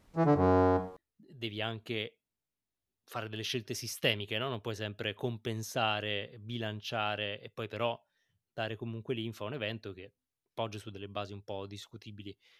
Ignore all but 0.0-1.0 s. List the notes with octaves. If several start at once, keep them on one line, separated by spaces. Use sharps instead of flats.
E3
D3
F#2